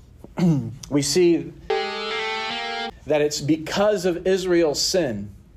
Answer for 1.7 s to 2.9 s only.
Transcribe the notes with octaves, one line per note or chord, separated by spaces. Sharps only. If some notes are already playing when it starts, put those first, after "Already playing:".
Already playing: G#3 G4 A4
A#3
A3
A#3